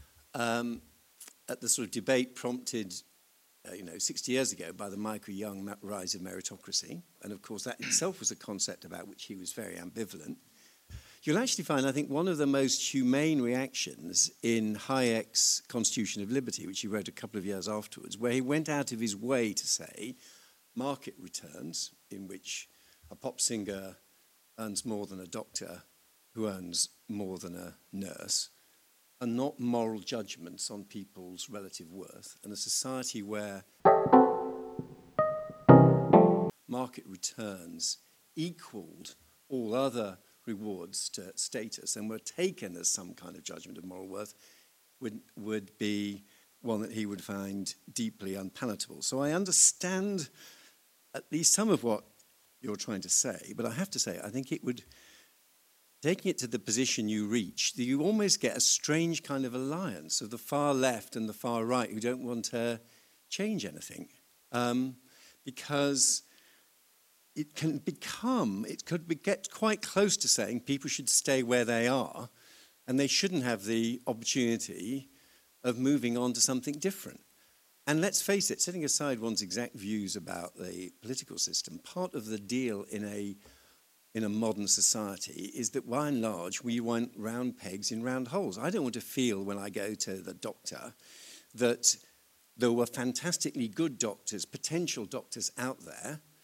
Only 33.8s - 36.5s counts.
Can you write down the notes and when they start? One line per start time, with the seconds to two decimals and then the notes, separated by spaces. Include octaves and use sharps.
33.85 G4 A4 C#5 D#5 E5
34.13 C4 F#4 A4 B4
35.19 D#5
35.69 C2 C3 E3 C#4 A#4 D#5
36.13 F3 G3 A3